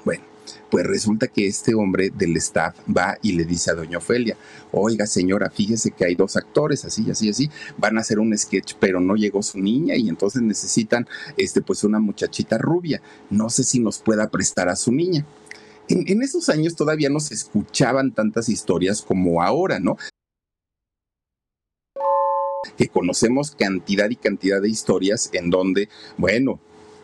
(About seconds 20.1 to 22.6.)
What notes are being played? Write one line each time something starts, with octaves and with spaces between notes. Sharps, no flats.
C#5 A5 C6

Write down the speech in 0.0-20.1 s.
Bueno, pues resulta que este hombre del staff va y le dice a doña Ofelia, oiga señora, fíjese que hay dos actores, así, así, así, van a hacer un sketch, pero no llegó su niña y entonces necesitan, este, pues una muchachita rubia. No sé si nos pueda prestar a su niña. En, en, esos años todavía no se escuchaban tantas historias como ahora, ¿no?